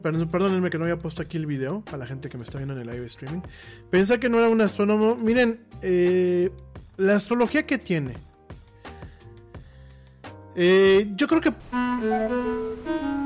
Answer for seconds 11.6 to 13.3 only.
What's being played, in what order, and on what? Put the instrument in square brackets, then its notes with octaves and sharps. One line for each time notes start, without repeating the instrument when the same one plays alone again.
[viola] B3 [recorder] B5
[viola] A3
[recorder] F#5
E5
[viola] B3 [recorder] B4
[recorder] A4
[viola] D#4 [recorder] E4
[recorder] C#4